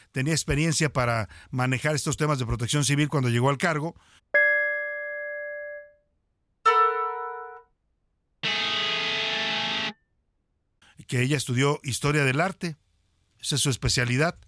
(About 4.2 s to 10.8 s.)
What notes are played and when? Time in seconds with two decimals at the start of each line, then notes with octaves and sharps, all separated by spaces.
4.34 D5 G#6 C7
6.66 A4 A#4 F#5 B5
8.44 A3 G#4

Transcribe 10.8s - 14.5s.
que ella estudió historia del arte, esa es su especialidad